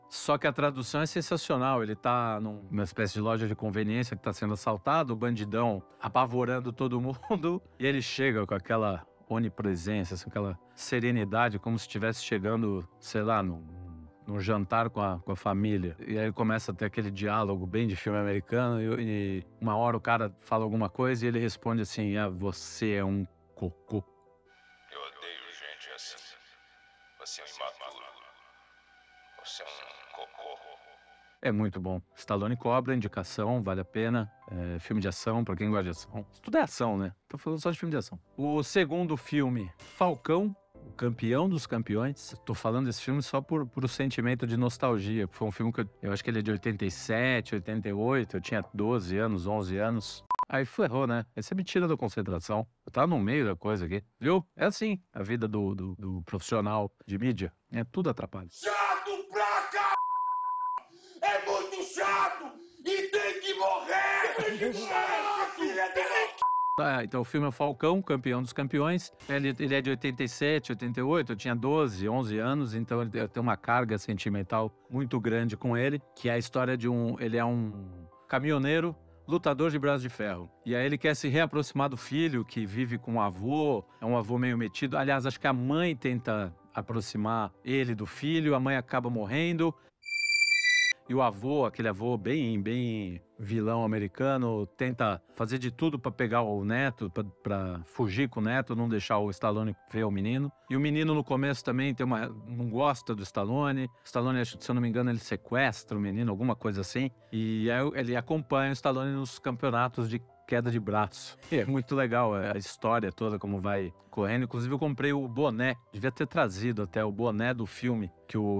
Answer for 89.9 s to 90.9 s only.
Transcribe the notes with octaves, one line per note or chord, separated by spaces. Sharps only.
D7
B6